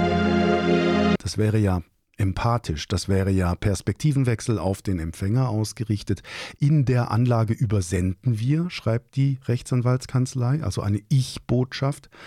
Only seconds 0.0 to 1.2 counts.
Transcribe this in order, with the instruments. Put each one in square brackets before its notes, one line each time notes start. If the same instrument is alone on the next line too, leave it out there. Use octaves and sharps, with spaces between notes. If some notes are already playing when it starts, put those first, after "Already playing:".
Already playing: [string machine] F2 F3 G#3 F5
D#5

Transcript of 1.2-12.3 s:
Das wäre ja empathisch. Das wäre ja Perspektivenwechsel auf den Empfänger ausgerichtet. In der Anlage übersenden wir, schreibt die Rechtsanwaltskanzlei, also eine Ich-Botschaft,